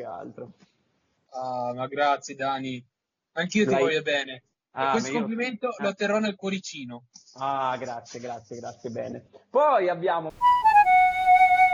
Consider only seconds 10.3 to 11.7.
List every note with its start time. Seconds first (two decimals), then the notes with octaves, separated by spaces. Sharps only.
10.42 B5
10.63 A5
10.74 G#5
10.85 F#5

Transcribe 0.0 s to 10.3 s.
altro. Ah, ma grazie Dani, anch'io ti voglio bene. Ah, questo io... complimento lo terrò nel cuoricino. Ah, grazie, grazie, grazie, bene. Poi abbiamo